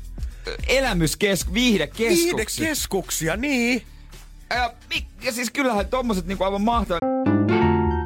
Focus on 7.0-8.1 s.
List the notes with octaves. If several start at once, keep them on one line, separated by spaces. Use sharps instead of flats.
C4
G#2 G3 D4 E4
F3 A3 F4 F#4 A4
F2 D3 A3 A#5
D#2 G6